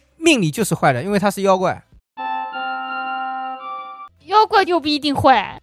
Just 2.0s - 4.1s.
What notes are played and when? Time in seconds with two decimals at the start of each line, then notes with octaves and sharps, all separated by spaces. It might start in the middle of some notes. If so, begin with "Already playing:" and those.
2.17 C4 A5
2.53 C4 F6
2.89 F6
3.61 D6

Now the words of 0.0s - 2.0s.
命里就是坏的，因为他是妖怪。